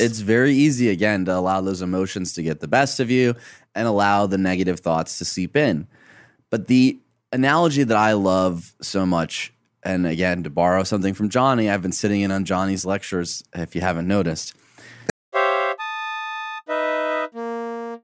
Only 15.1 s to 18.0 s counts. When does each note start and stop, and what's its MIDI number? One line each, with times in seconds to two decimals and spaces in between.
15.34 15.72 67
15.34 15.72 72
15.34 15.72 73
15.34 15.72 76
15.34 15.72 77
15.79 16.58 81
15.79 16.58 87
16.69 17.24 63
16.69 17.24 71
16.69 17.24 75
16.69 17.24 76
17.35 17.94 58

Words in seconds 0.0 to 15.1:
It's very easy, again, to allow those emotions to get the best of you and allow the negative thoughts to seep in. But the analogy that I love so much, and again, to borrow something from Johnny, I've been sitting in on Johnny's lectures, if you haven't noticed.